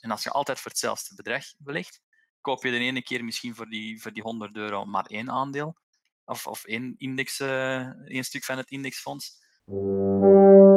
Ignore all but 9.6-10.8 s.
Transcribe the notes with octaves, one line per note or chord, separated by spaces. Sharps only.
G2
G3